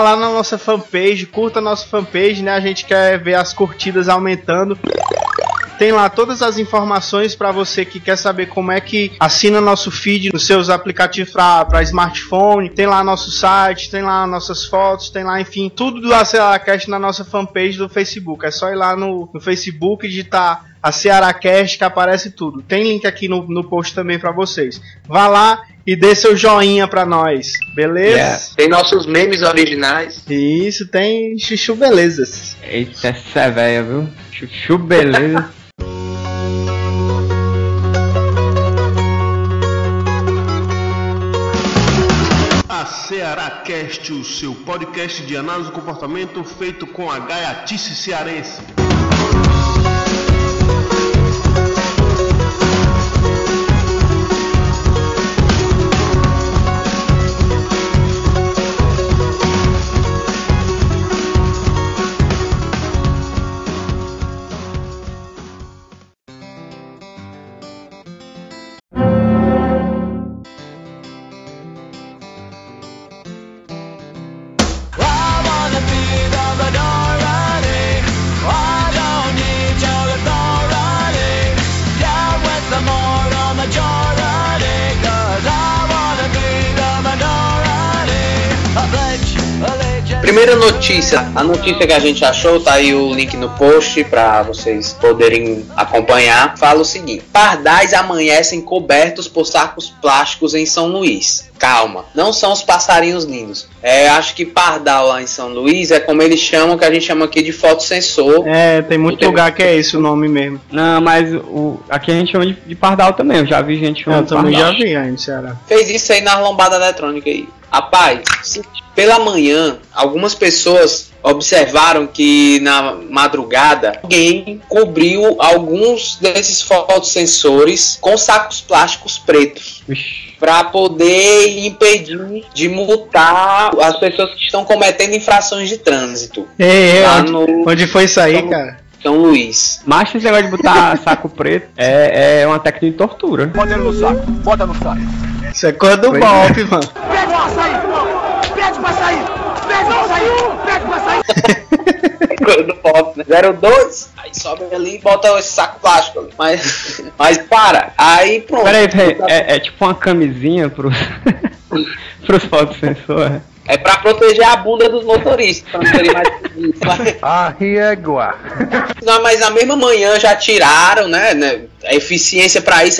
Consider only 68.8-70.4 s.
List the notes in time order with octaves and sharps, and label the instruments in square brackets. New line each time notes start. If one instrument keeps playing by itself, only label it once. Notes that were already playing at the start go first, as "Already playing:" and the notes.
[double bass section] D#2 A2 F#3 C4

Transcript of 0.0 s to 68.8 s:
lá na nossa fanpage, curta a nossa fanpage, né? A gente quer ver as curtidas aumentando. Tem lá todas as informações para você que quer saber como é que assina nosso feed nos seus aplicativos para smartphone. Tem lá nosso site, tem lá nossas fotos, tem lá, enfim, tudo do AcearaCast na nossa fanpage do Facebook. É só ir lá no, no Facebook e digitar a Cearacast que aparece tudo. Tem link aqui no, no post também para vocês. Vá lá e dê seu joinha para nós, beleza? Yeah. Tem nossos memes originais. Isso, tem chuchu belezas. Eita, essa véia, viu? Chuchu, beleza. Ceará Cast, o seu podcast de análise do comportamento feito com a gaiatice cearense.